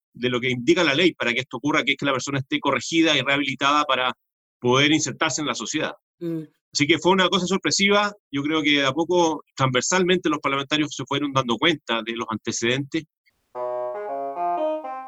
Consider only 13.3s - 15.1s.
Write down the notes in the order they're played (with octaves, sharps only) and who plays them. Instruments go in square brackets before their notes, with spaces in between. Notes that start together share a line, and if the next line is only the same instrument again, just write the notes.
[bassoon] B2
G#3
C#3
F3
D#4
C4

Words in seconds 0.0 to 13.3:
de lo que indica la ley para que esto ocurra, que es que la persona esté corregida y rehabilitada para poder insertarse en la sociedad. Mm. Así que fue una cosa sorpresiva. Yo creo que a poco transversalmente los parlamentarios se fueron dando cuenta de los antecedentes